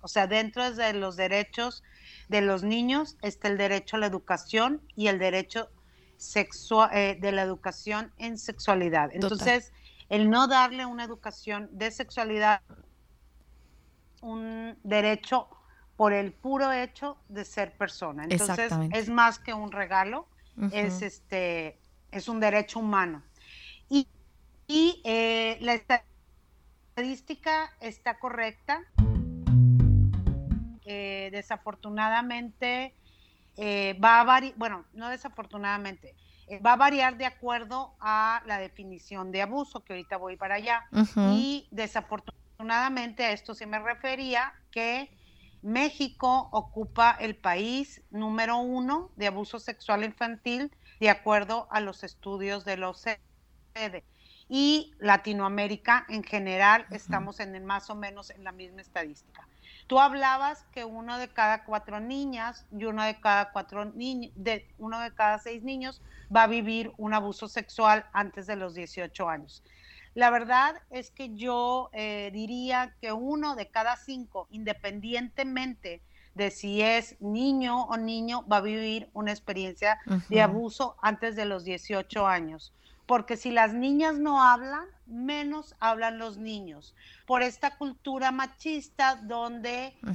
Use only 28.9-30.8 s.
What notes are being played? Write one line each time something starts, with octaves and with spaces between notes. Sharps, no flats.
A2
E2
B2
G1
F#2
C#3
A#3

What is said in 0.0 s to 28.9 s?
O sea, dentro de los derechos de los niños está el derecho a la educación y el derecho sexual, eh, de la educación en sexualidad. Entonces, el no darle una educación de sexualidad, un derecho por el puro hecho de ser persona. Entonces, es más que un regalo, es este, es un derecho humano. Y, y eh, la estadística está correcta.